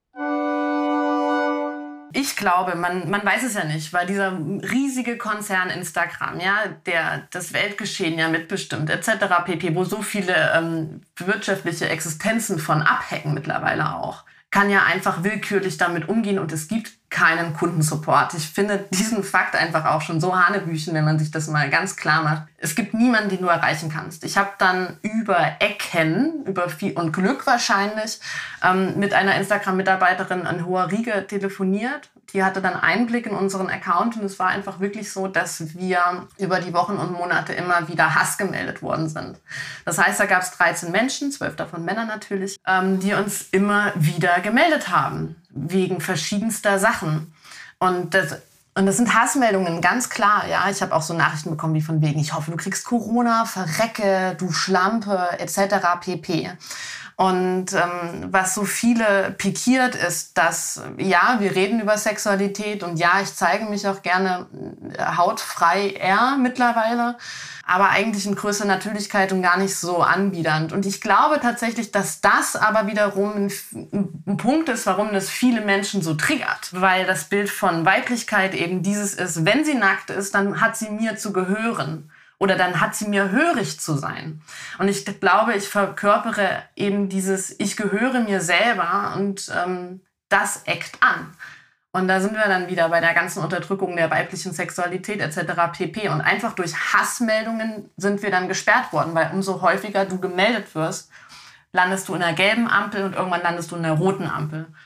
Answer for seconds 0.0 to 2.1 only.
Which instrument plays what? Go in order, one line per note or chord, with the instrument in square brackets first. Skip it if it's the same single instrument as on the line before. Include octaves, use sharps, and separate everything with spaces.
[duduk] D4 [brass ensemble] B4 F#5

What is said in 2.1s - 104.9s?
Ich glaube, man, man weiß es ja nicht, weil dieser riesige Konzern Instagram, ja, der das Weltgeschehen ja mitbestimmt, etc. pp., wo so viele ähm, wirtschaftliche Existenzen von abhacken mittlerweile auch, kann ja einfach willkürlich damit umgehen und es gibt keinen Kundensupport. Ich finde diesen Fakt einfach auch schon so hanebüchen, wenn man sich das mal ganz klar macht. Es gibt niemanden, den du erreichen kannst. Ich habe dann über Ecken, über viel und Glück wahrscheinlich, ähm, mit einer Instagram-Mitarbeiterin an hoher Riege telefoniert. Die hatte dann Einblick in unseren Account und es war einfach wirklich so, dass wir über die Wochen und Monate immer wieder Hass gemeldet worden sind. Das heißt, da gab es 13 Menschen, zwölf davon Männer natürlich, ähm, die uns immer wieder gemeldet haben wegen verschiedenster Sachen. Und das, und das sind Hassmeldungen, ganz klar. Ja, ich habe auch so Nachrichten bekommen wie von wegen, ich hoffe, du kriegst Corona, verrecke, du Schlampe, etc. pp. Und ähm, was so viele pikiert, ist, dass ja, wir reden über Sexualität und ja, ich zeige mich auch gerne äh, hautfrei eher mittlerweile, aber eigentlich in größerer Natürlichkeit und gar nicht so anbiedernd. Und ich glaube tatsächlich, dass das aber wiederum ein, ein Punkt ist, warum das viele Menschen so triggert, weil das Bild von Weiblichkeit eben dieses ist, wenn sie nackt ist, dann hat sie mir zu gehören oder dann hat sie mir hörig zu sein. Und ich glaube, ich verkörpere eben dieses, ich gehöre mir selber und ähm, das eckt an. Und da sind wir dann wieder bei der ganzen Unterdrückung der weiblichen Sexualität etc. pp. Und einfach durch Hassmeldungen sind wir dann gesperrt worden, weil umso häufiger du gemeldet wirst, landest du in der gelben Ampel und irgendwann landest du in der roten Ampel.